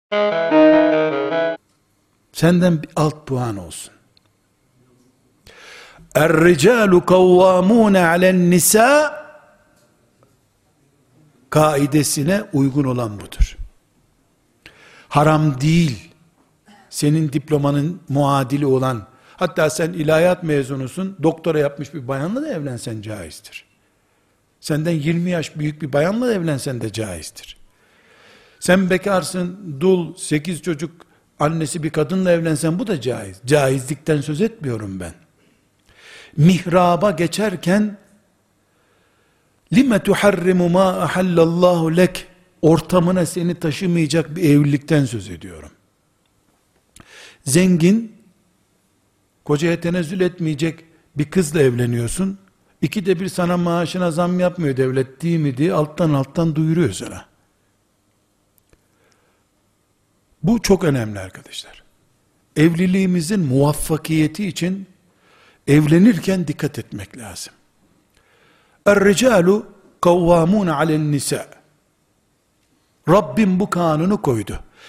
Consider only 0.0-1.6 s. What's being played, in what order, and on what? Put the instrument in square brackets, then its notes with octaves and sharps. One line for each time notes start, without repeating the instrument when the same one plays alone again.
[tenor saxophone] G#3
E3
[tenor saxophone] D#3 [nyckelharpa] D#4
[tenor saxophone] E3
D#3
C#3
E3